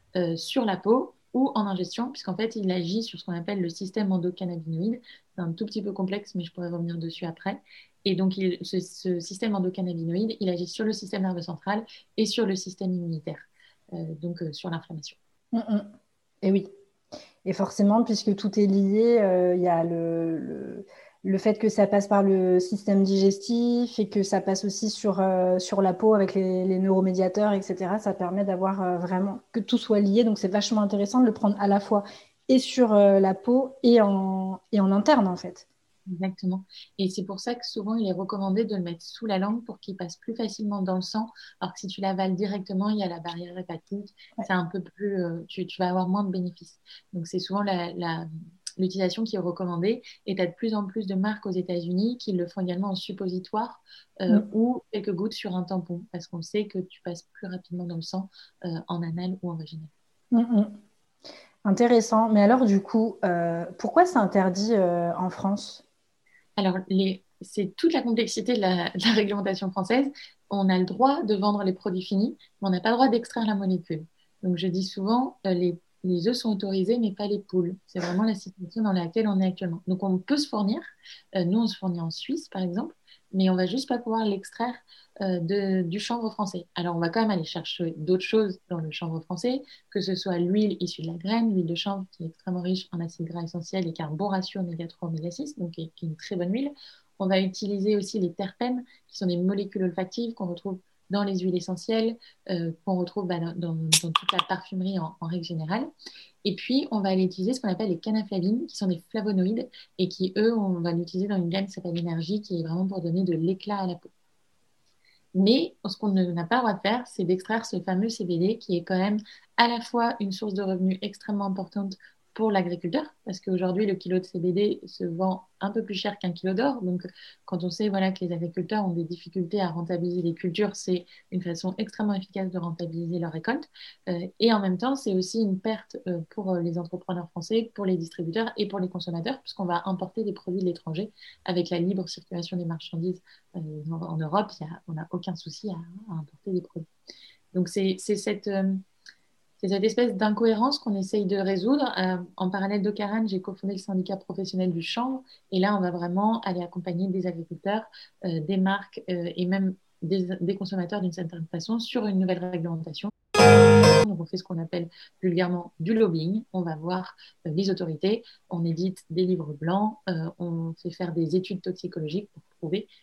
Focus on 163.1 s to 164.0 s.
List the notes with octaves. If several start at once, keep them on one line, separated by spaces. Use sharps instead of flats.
G#4
G#2 D#3 A#4
D#3 C5